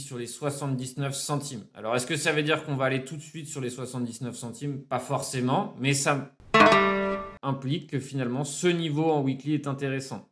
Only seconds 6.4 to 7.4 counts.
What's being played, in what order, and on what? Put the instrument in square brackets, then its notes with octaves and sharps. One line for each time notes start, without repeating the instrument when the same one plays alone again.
[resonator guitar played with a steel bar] A3
G#2
A3
G3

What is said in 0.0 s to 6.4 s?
sur les 79 centimes. Alors, est-ce que ça veut dire qu'on va aller tout de suite sur les 79 centimes? Pas forcément, mais ça